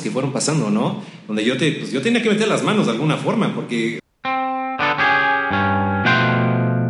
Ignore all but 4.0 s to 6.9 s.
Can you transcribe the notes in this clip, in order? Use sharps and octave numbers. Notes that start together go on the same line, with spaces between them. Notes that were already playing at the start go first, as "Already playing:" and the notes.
C4
D3 B3 D4 A4
C#4 G4 G#4
G2 C#4
B2 F3 A3 F#5 G5 C6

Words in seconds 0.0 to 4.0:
que fueron pasando, ¿no? Donde yo, te, pues, yo tenía que meter las manos de alguna forma, porque,